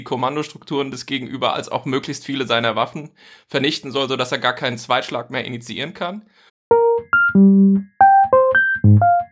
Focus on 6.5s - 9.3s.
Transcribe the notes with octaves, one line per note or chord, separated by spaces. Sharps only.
A#4
F6
G3
G5
C5
G6
G#2
F5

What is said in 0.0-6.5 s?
Kommandostrukturen des Gegenüber als auch möglichst viele seiner Waffen vernichten soll, sodass er gar keinen Zweitschlag mehr initiieren kann.